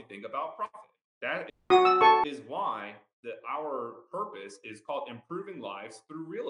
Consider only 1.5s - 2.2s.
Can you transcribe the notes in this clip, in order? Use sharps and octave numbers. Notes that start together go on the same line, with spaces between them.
F#4 D#6
E6
A4 C#6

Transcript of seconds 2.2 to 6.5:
is why the, our purpose is called improving lives through real